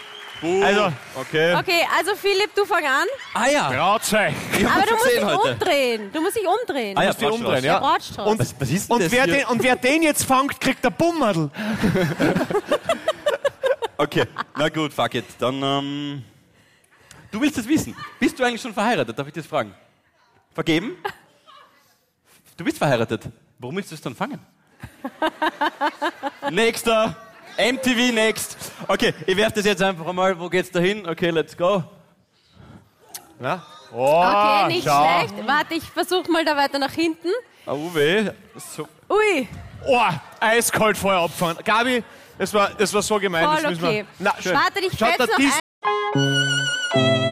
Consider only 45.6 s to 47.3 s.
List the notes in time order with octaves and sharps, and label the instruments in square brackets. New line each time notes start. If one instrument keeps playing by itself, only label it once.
[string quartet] G#4 [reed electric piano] G#5 C6
[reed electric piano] C#3 [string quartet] F#6
[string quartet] A2 E5 [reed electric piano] C3 G4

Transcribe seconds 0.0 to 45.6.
Buh. Also, okay. Okay, also Philipp, du fang an. Ah ja. Hab Aber du musst dich heute. umdrehen. Du musst dich umdrehen. Ah ja, die umdrehen, ja. Brautstrauß. Und, Was, was ist denn und, das wer hier? den, und wer den jetzt fängt, kriegt der Bummerl. Okay, na gut, fuck it. Dann, ähm, du willst das wissen. Bist du eigentlich schon verheiratet? Darf ich das fragen? Vergeben? Du bist verheiratet. Warum willst du es dann fangen? Nächster. MTV next. Okay, ich werfe das jetzt einfach einmal. Wo geht's da hin? Okay, let's go. Ja? Oh, Okay, nicht schau. schlecht. Warte, ich versuche mal da weiter nach hinten. Ah, Uwe. So. Ui, Oh, eiskalt vorher abfahren. Gabi, das war, das war so gemein. Voll das müssen okay. Wir, na, schön. Warte, ich Schaut noch diesen